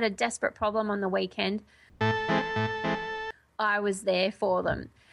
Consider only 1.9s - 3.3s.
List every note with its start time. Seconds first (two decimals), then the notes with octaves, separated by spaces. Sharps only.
2.01 A2 A4
2.28 E3 G#3 C4
2.56 A2
2.84 E3 G#3 C4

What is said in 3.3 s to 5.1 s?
I was there for them.